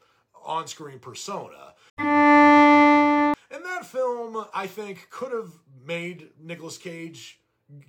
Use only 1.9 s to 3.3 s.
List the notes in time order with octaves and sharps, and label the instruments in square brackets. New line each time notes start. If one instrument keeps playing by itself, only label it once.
[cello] D4